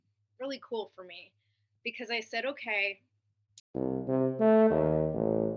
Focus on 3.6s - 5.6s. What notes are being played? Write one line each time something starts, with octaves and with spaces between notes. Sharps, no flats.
C2
C3
A3
D#2
A1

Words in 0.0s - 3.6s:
really cool for me because I said, okay,